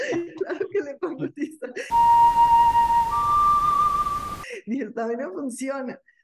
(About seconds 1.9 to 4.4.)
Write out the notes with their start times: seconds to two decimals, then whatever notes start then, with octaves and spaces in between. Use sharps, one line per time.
1.91 A#5
3.11 D6